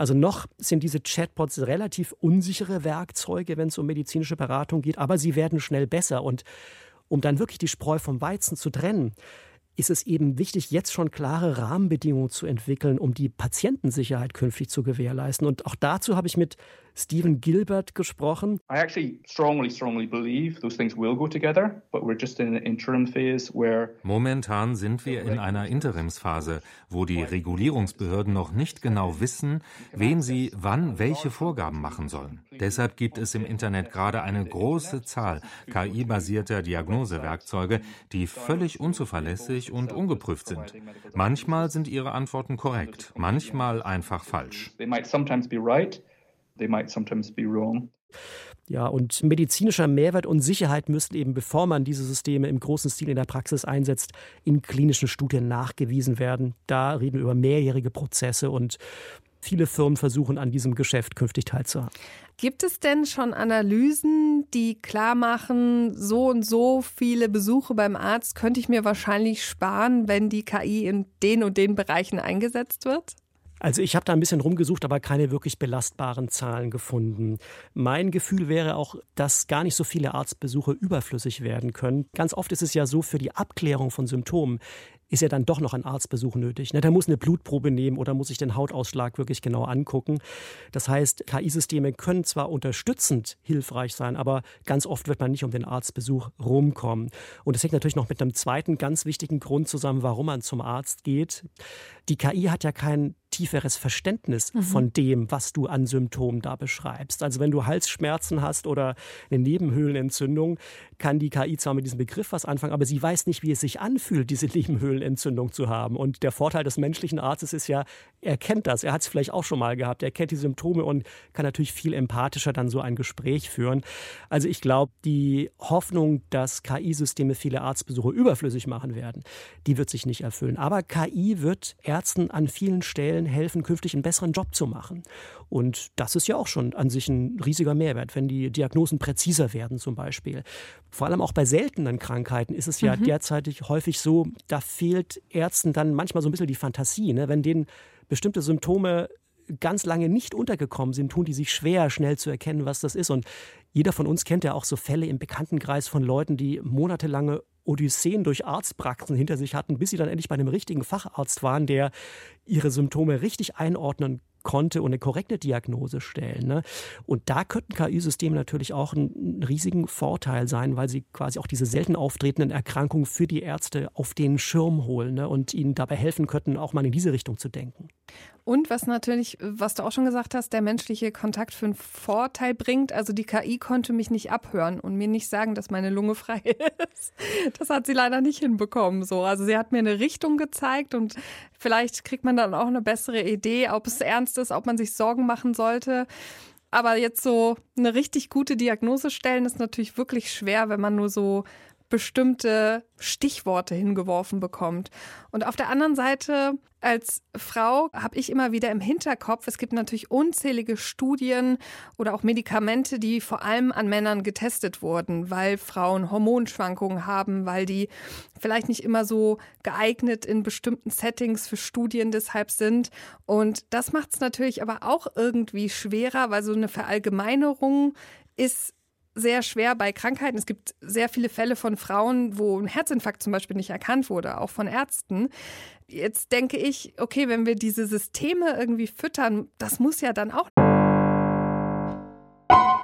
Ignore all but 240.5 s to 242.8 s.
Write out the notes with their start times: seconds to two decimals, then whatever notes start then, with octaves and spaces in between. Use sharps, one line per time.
240.57 G1
242.50 F#5 B5 C6